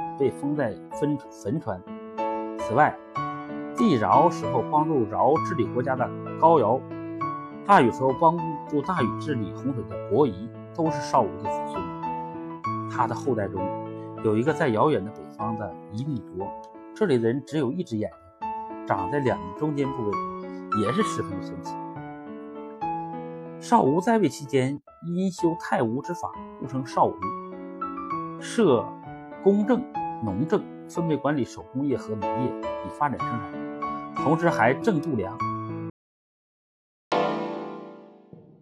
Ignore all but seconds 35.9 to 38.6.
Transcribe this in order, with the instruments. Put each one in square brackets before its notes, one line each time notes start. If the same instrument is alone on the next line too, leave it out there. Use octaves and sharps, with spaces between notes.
[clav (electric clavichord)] E3 G3 A3 B3 D4 F4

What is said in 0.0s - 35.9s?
被封在汾汾川。此外，帝尧时候帮助尧治理国家的高尧，大禹时候帮助大禹治理洪水的伯夷，都是邵武的子孙。他的后代中有一个在遥远的北方的夷狄国，这里的人只有一只眼睛，长在两个中间部位，也是十分的神奇。邵吴在位期间，因修太吴之法，故称邵吴。设公正、农政，分别管理手工业和农业，以发展生产。同时还正度量，